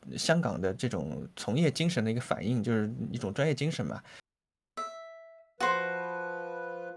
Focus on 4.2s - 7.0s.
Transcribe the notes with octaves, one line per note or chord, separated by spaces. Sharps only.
E5
F3 F#4 B4 C5